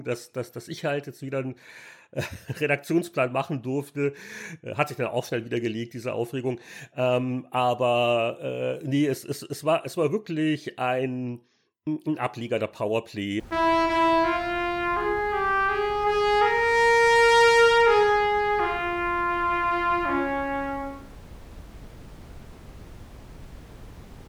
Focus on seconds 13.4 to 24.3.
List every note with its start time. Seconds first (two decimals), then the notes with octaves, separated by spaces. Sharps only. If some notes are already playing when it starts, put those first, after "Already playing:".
13.51 E4
13.87 E4
14.24 F4
14.96 G#4
15.33 G4
15.69 G#4
16.05 G#4
16.42 A#4
17.87 G#4
18.60 F4
20.06 C#4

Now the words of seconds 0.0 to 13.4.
dass, dass, dass ich halt jetzt wieder einen äh, Redaktionsplan machen durfte. Äh, hat sich dann auch schnell wieder gelegt, diese Aufregung. Ähm, aber äh, nee, es, es, es, war, es war wirklich ein ein Ableger der Powerplay